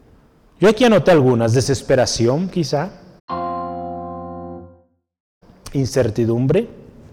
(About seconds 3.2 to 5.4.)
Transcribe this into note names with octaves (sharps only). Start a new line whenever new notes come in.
F2 B3 C4 F4 C6